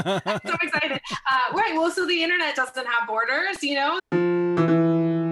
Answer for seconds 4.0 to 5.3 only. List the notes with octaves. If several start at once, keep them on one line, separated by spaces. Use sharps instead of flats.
F3
E3
E3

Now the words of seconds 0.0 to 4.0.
I'm so excited. Uh, right. Well, so the internet doesn't have borders, you know.